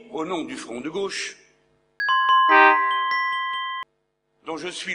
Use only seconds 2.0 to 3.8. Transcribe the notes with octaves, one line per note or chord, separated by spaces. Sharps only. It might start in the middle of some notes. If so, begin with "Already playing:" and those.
Already playing: G#6
C6
C6
D#4 G4 B6
B6
G7
B6
G7
G7